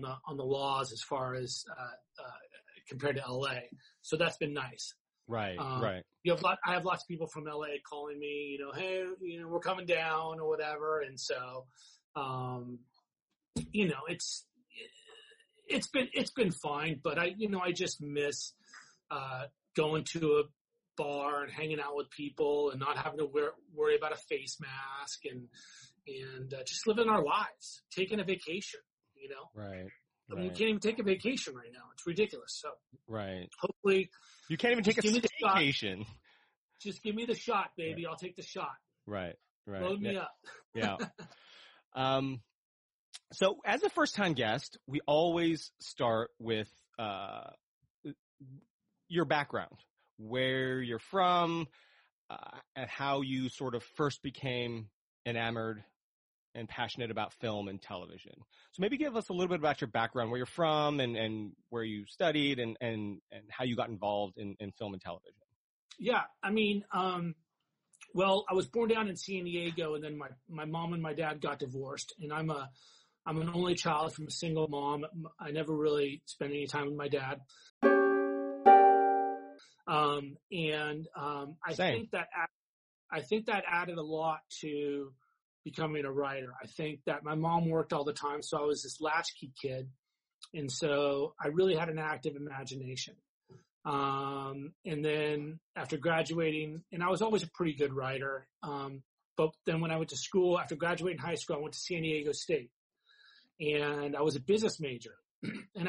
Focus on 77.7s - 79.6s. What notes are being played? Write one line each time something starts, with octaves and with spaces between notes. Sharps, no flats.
C#4 G4 C#5
C#4 G4 A#4 D5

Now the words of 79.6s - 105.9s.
Um, and, um, I Same. think that, I think that added a lot to, becoming a writer. I think that my mom worked all the time, so I was this latchkey kid. And so I really had an active imagination. Um, and then after graduating, and I was always a pretty good writer. Um, but then when I went to school, after graduating high school, I went to San Diego State and I was a business major and